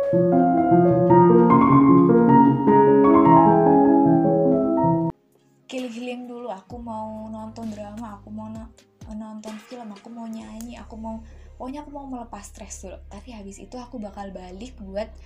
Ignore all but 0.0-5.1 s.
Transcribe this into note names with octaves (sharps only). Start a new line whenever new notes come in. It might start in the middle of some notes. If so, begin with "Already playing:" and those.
Already playing: C#5
F3
C4 F5
E4
F5
F3
C#5
F3
F3 A#5
A#3
C#3 C6
C#6
C#3 C6
F3
A#3
C#3 A#5
C#3
G#3 A#5
C#4
E4 C#6
C6
E3 A#5
G#5
G#3 G5
C#4 G#5
E4 G#5
E3 G5
G#3 C#5
C4
E5
E4
A#5
E3